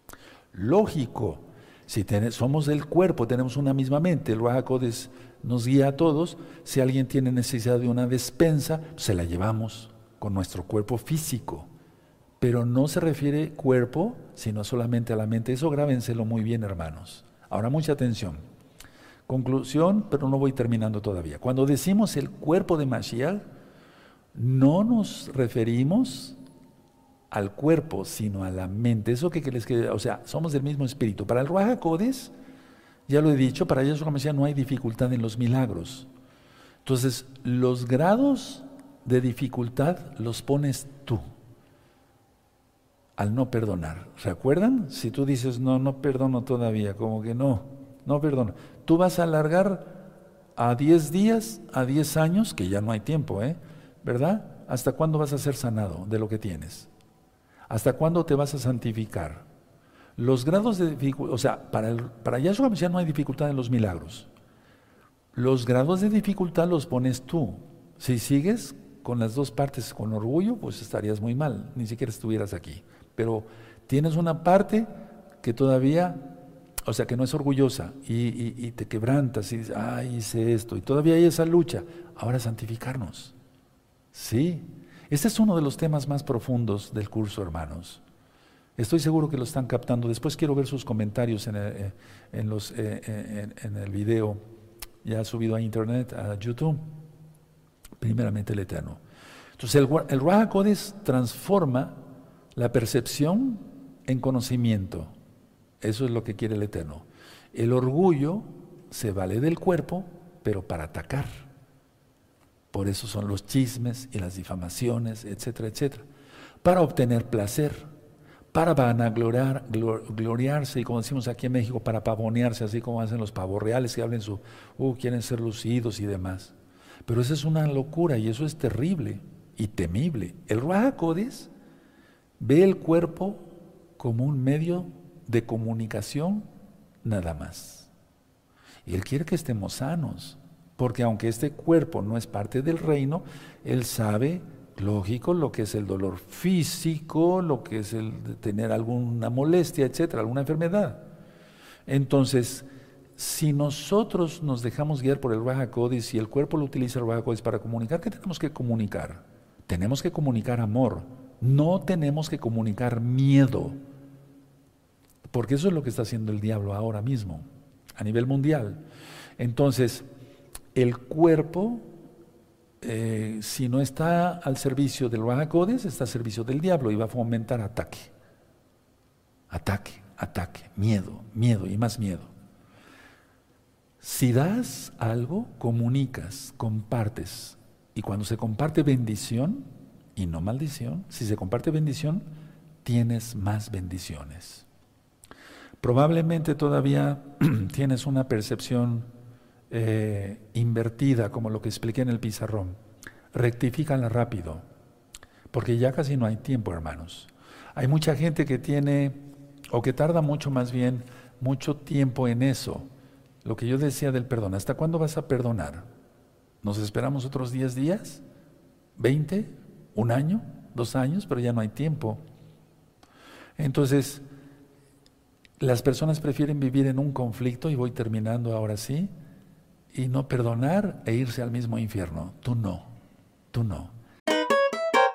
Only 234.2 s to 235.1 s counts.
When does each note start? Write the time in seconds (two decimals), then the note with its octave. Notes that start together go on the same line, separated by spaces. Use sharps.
234.27 D#4 B4
234.50 C#5
234.73 E5
234.94 A#4 C5 C#5 G5